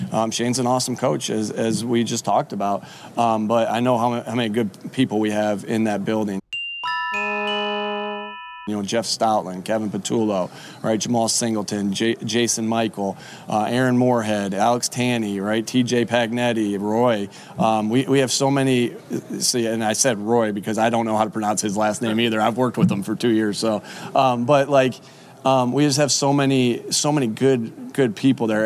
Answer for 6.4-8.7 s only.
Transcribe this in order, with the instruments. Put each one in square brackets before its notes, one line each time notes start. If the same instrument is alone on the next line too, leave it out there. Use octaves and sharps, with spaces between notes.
[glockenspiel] F7
B5 E6 A6
[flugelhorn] G#3 [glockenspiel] D#7 E7
[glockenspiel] F#7